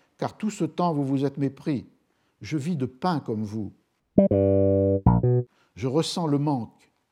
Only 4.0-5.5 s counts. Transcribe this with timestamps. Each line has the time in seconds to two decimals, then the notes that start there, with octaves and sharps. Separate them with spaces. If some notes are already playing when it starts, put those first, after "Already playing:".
4.18 G3
4.31 G2
5.06 A#1
5.23 B2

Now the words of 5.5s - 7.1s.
Je ressens le manque.